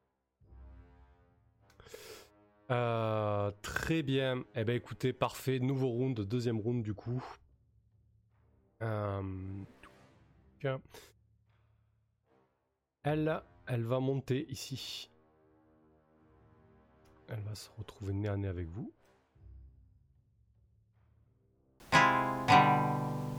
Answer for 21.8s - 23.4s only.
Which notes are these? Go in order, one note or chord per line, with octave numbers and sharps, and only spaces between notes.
C3 G#3 E4 F4
B2 D3 G3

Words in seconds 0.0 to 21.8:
Euh, très bien. Eh ben écoutez, parfait. Nouveau round, deuxième round du coup. Euh. Elle, elle va monter ici. Elle va se retrouver nez à nez avec vous.